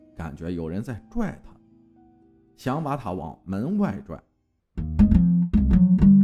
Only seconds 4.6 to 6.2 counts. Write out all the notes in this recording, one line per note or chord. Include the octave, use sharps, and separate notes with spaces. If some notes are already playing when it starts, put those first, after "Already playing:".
D#2
F1 G#3
F3 C4
C2 G#3
F3 F#3
D3 G3